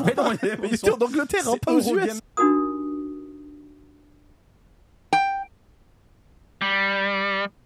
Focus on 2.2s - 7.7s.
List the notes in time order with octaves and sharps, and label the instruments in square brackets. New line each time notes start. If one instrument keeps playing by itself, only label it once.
[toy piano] D4 D#4 F#4 G4 A#4 D#6
[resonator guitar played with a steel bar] G5
[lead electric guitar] G3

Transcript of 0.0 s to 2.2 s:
Mais non, mais ils sont d'Angleterre, hein, pas aux US.